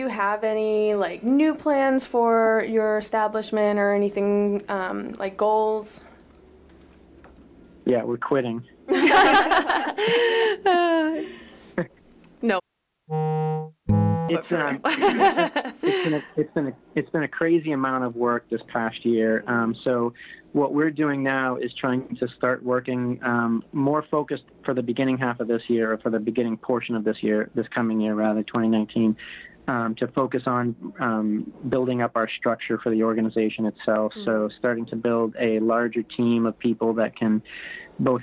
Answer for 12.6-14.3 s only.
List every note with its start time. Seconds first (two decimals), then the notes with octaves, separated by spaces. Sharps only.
13.10 D#3
13.89 G#2 E3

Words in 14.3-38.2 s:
but for um, it's been a, it's been a, it's been a crazy amount of work this past year. Um, so what we're doing now is trying to start working um, more focused for the beginning half of this year, or for the beginning portion of this year, this coming year rather, 2019. Um, to focus on um, building up our structure for the organization itself. So, starting to build a larger team of people that can both